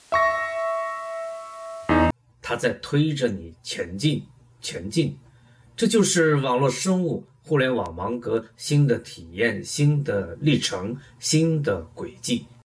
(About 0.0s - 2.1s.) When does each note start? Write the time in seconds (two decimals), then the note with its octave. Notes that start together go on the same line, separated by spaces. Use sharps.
0.12 E5 C#6 A#6
1.89 E2 D#4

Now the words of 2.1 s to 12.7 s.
它在推着你前进、前进。这就是网络生物、互联网芒格新的体验、新的历程、新的轨迹。